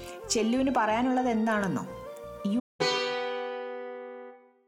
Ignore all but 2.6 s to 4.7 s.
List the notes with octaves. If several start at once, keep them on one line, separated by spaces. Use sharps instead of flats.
B3 G4 B4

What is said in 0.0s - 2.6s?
ചെല്ലുവിന് പറയാനുള്ളത് എന്താണെന്നോ? You